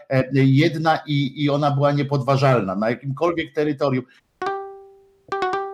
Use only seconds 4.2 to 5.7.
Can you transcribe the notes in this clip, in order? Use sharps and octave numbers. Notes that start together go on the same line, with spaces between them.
F#4
G4
G4
F#4
G4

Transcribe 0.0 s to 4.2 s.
jedna i, i ona była niepodważalna na jakimkolwiek terytorium.